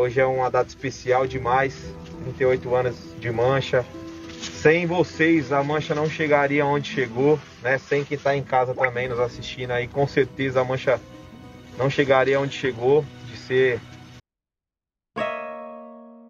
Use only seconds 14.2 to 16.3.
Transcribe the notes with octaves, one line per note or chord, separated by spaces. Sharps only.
A#3 C#5 D#5 E5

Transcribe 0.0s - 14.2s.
Hoje é uma data especial demais. 38 anos de mancha. Sem vocês, a Mancha não chegaria onde chegou, né? Sem quem está em casa também nos assistindo aí, com certeza a Mancha não chegaria onde chegou, de ser